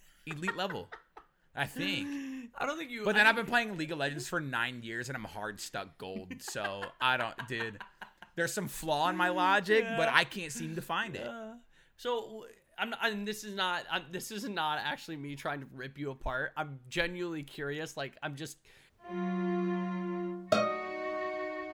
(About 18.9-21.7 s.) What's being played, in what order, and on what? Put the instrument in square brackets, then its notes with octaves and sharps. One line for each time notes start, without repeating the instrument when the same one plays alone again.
[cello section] F#3 F4
[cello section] D#4 F#4 [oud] D#5